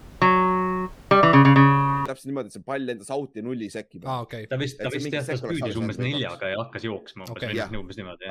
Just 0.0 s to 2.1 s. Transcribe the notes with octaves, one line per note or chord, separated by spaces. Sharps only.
F#3
G3
E3
C#3
C#3
C#3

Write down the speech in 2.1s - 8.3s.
täpselt niimoodi, et see pall lendas out'i nulli sekki ah,. Okay. ta vist, ta vist teatas püüdis umbes neljaga ja hakkas jooksma okay., umbes niimoodi.